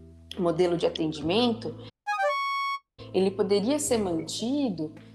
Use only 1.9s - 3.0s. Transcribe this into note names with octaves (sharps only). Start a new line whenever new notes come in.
G#5
D#6
G5
D5
C#6